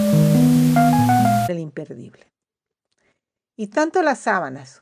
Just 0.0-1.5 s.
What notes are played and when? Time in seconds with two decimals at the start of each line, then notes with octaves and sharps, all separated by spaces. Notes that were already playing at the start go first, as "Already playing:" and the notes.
Already playing: G#3 D5
0.13 D#3
0.35 B3
0.55 D#3
0.76 B3 F5
0.93 G#5
0.98 A#2
1.09 F#5
1.19 G#3
1.25 F5